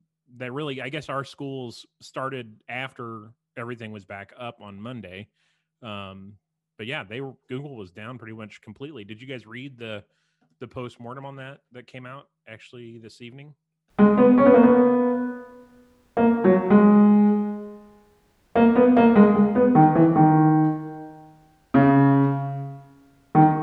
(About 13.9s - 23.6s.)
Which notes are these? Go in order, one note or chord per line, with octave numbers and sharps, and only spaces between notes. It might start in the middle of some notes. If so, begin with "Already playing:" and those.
G#3
B3
C#4
B3
A#3
B3
A#3
F#3
G#3
A#3
B3
A#3
G#3
G#3
B3
D#3
E3
D#3
C#3
D#3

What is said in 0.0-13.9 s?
that really, I guess, our schools started after everything was back up on Monday. Um, but yeah, they were Google was down pretty much completely. Did you guys read the the post mortem on that that came out actually this evening?